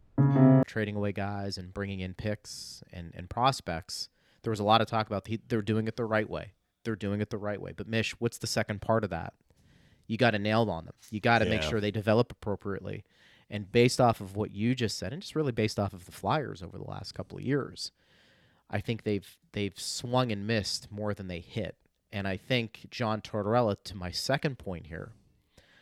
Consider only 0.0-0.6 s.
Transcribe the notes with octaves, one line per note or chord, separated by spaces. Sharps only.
C#3
C3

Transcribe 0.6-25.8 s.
trading away guys and bringing in picks and, and prospects, there was a lot of talk about the, they're doing it the right way. They're doing it the right way. But Mish, what's the second part of that? You got to nail on them. You got to make sure they develop appropriately. And based off of what you just said, and just really based off of the Flyers over the last couple of years, I think they've they've swung and missed more than they hit. And I think John Tortorella, to my second point here,